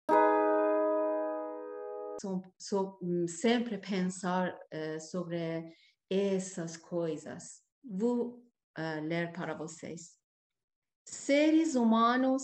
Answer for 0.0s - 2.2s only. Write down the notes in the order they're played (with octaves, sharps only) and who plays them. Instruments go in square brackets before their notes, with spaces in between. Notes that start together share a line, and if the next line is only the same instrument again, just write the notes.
[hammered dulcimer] D#4 G#4 B4